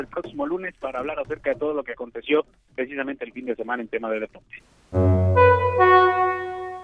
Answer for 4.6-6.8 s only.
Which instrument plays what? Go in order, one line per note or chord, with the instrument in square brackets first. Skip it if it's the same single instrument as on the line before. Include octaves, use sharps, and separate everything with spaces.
[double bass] F#2
[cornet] B4
F#4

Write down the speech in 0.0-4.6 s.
el próximo lunes para hablar acerca de todo lo que aconteció precisamente el fin de semana en tema de deporte.